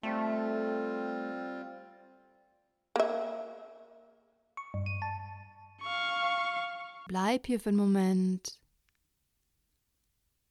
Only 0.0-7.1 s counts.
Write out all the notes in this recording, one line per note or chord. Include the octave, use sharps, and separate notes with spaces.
G3 A3 C4 F4
A#3 E5
C#6
G2
D#7
A5
F5 C#6